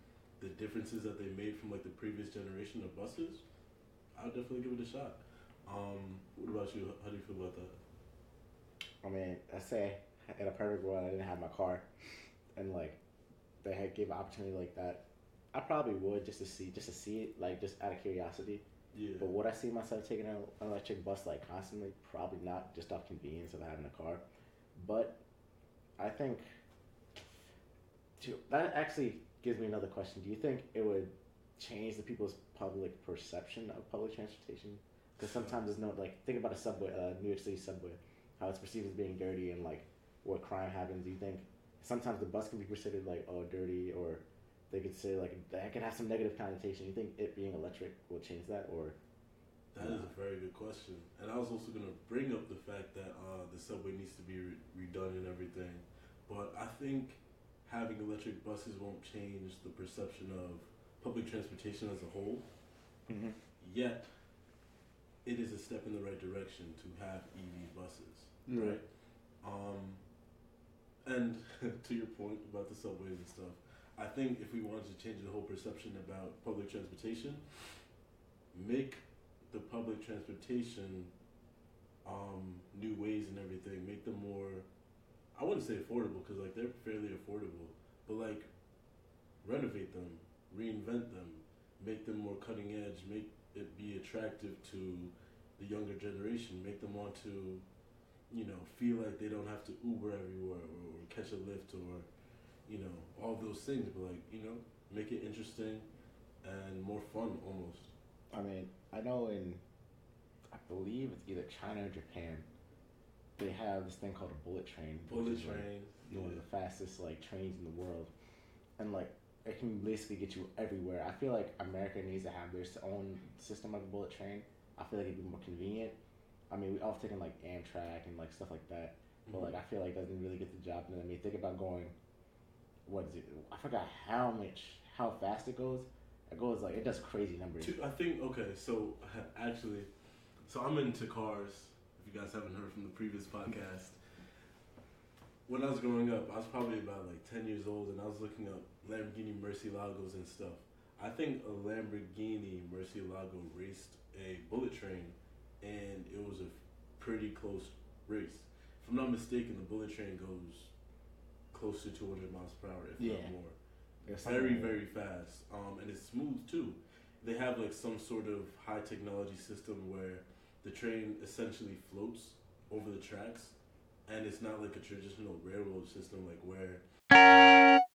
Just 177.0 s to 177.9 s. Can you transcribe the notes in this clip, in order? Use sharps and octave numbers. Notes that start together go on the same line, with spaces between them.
C#4 A#4 F#5